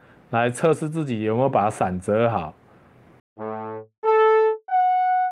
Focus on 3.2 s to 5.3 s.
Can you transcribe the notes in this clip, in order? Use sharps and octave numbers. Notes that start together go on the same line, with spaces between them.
A2
A4
F#5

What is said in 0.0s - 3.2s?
来测试自己有没有把伞折好。